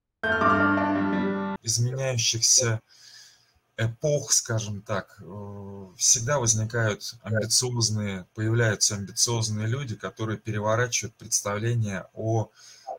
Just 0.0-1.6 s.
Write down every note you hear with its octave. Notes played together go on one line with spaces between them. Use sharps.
A3 G6
F6
G2 D6
F6
D4
D4
G3
G3